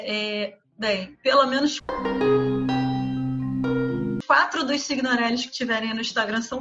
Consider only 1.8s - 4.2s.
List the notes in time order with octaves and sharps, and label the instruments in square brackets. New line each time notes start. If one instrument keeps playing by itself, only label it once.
[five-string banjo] C5
[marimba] G3 C4
[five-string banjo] A#4
[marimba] C3 [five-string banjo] G#4
[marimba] G3 C4
[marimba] C3 [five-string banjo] G4
[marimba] G3 C4
C3
G3 C4
[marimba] C3 [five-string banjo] A#4
[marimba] D#3 G#3 C#4 F4